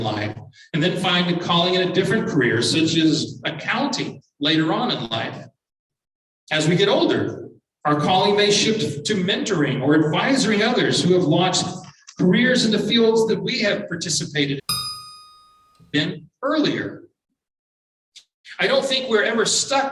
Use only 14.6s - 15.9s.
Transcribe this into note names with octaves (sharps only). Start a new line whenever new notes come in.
D#6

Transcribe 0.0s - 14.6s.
life and then find a calling in a different career, such as accounting later on in life. As we get older, our calling may shift to mentoring or advising others who have launched careers in the fields that we have participated